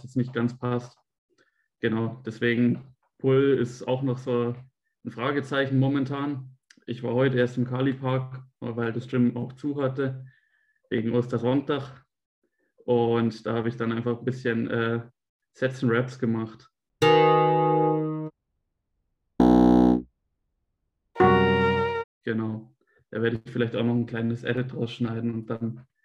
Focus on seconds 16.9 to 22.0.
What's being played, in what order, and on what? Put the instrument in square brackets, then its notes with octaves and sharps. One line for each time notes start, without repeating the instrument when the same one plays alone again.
[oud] D#3 [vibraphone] F#4 B4 G#5
[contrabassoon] B1
[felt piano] F#2 C3 G3 [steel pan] F#4 [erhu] A#4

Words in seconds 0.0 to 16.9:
jetzt nicht ganz passt. Genau, deswegen Pull ist auch noch so ein Fragezeichen momentan. Ich war heute erst im Kali Park, weil das Gym auch zu hatte, wegen Ostersonntag. Und da habe ich dann einfach ein bisschen äh, Sets und Raps gemacht.